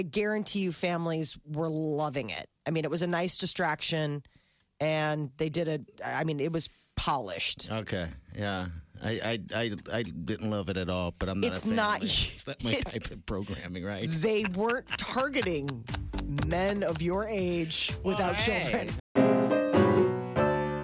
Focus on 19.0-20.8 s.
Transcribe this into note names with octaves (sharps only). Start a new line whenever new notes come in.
A#1 C3 G#3 C4
D4 C5 D#5
F2 G#2 B2 G3 C#5 B5
B2 F#3
D2 C5 D5 A5 E6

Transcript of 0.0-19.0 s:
guarantee you families were loving it. I mean, it was a nice distraction, and they did a, I mean, it was polished. Okay, yeah. I, I I I didn't love it at all, but I'm not. It's a fan not- of it. It's not my type of programming, right? They weren't targeting men of your age without Well, hey, children.